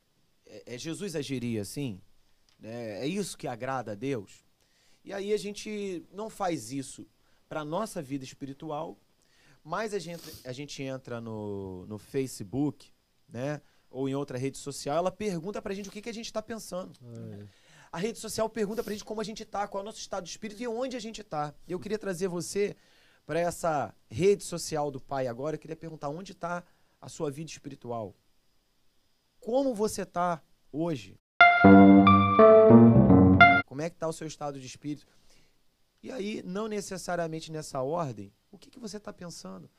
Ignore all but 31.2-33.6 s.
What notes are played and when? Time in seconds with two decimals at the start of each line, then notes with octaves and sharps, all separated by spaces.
31.41 F5
31.64 G2
32.07 D6
32.39 A3
32.70 A#2
32.95 C2
33.09 F#2
33.41 F5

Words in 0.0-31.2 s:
É, é, Jesus agiria assim? Né? É isso que agrada a Deus? E aí a gente não faz isso para nossa vida espiritual, mas a gente, a gente entra no, no Facebook, né? ou em outra rede social, ela pergunta pra gente o que, que a gente está pensando. É. A rede social pergunta pra gente como a gente tá, qual é o nosso estado de espírito e onde a gente tá. Eu queria trazer você para essa rede social do Pai agora. Eu queria perguntar onde está a sua vida espiritual. Como você está hoje?